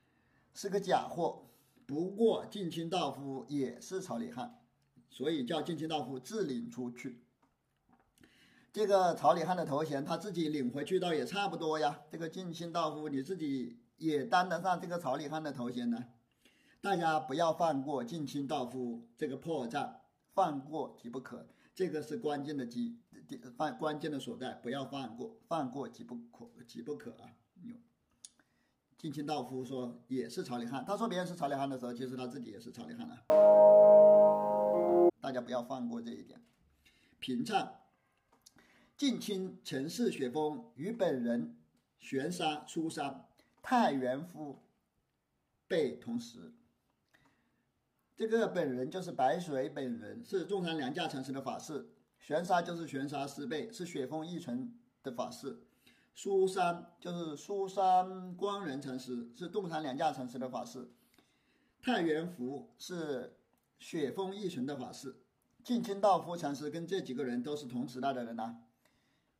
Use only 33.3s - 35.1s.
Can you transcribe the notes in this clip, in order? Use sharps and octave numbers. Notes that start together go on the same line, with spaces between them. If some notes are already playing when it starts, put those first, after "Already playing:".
Already playing: D#3 G#3 C4
A#4
D#4
G#3
G#3
A#4
D#4
G#3
C3
C4
F3
C3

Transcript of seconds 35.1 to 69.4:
大家不要放过这一点。平唱。近亲陈氏雪峰与本人玄沙出山太原夫被同时，这个本人就是白水本人，是中山良价禅师的法师；玄沙就是玄沙师辈，是雪峰一存的法师；苏山就是苏山光仁禅师，是洞山良价禅师的法师；太原福是雪峰义纯的法师。近亲道夫禅师跟这几个人都是同时代的人呐。